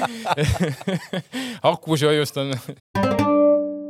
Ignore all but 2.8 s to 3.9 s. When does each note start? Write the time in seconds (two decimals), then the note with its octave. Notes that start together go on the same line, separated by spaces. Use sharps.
2.95 G3
3.03 C4
3.11 A#3
3.19 D4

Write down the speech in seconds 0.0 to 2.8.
akusi hoiustan.